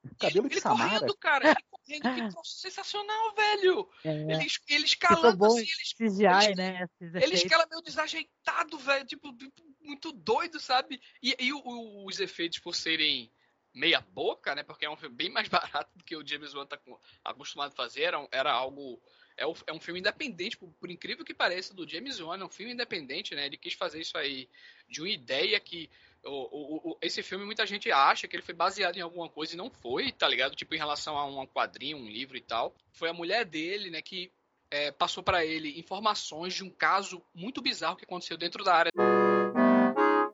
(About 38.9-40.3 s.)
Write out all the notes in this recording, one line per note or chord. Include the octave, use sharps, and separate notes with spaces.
B2 G3 F4 G#4
C3 D#3 G3 A3 B3
G#3 C#4 D#4 F4 G#4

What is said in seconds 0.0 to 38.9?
O cabelo ele, de Samara. Correndo, cara. Ele correndo, que troço sensacional, velho. É. Ele, ele escalando bom assim. Ele, CGI, ele, né? ele escala meio desajeitado, velho. Tipo, muito doido, sabe? E, e o, o, os efeitos por serem meia boca, né? Porque é um filme bem mais barato do que o James Wan tá acostumado a fazer. Era, era algo. É, é, um filme independente, por, por, incrível que pareça, do James Wan. É um filme independente, né? Ele quis fazer isso aí de uma ideia que. O, o, o, esse filme muita gente acha que ele foi baseado em alguma coisa e não foi, tá ligado? Tipo, em relação a um quadrinho, um livro e tal. Foi a mulher dele, né, que é, passou para ele informações de um caso muito bizarro que aconteceu dentro da área